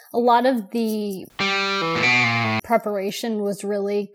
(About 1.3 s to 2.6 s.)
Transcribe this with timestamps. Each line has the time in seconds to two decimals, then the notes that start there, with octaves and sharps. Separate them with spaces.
1.40 G3
1.81 E3
1.95 A#2
2.03 B2
2.23 A#2
2.44 A2